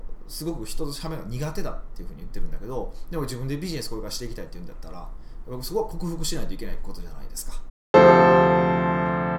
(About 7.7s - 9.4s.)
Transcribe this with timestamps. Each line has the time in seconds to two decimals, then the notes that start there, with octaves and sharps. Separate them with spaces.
7.94 D2 C3 F3 A4 C5